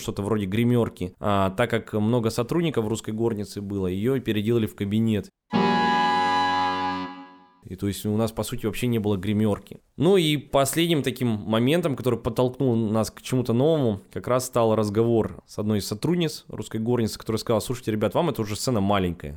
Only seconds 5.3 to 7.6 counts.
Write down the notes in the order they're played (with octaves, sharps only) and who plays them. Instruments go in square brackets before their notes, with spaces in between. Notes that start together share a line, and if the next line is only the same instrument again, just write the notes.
[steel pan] F3 G3 A#3 [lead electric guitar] C#4 F#4 [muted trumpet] G#5 [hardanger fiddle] B5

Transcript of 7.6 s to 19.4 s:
и то есть у нас, по сути, вообще не было гримерки. Ну и последним таким моментом, который подтолкнул нас к чему-то новому, как раз стал разговор с одной из сотрудниц русской горницы, которая сказала, слушайте, ребят, вам это уже сцена маленькая,